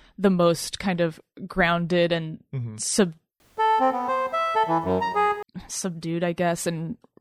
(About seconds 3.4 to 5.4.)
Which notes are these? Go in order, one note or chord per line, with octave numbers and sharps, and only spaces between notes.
A4
C4
B3
C5
E5
A4
E3
F#2
A#5
G#4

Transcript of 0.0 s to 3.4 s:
the most kind of grounded and sub